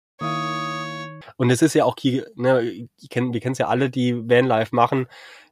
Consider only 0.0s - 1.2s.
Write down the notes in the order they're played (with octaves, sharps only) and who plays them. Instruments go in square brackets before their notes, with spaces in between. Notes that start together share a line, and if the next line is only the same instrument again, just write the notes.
[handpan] D#3 [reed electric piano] A#3 E4 F5 [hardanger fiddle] C#5 [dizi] D#6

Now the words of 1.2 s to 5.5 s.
Und es ist ja auch ne, ich kenn, wir kennen es ja alle, die Vanlife machen.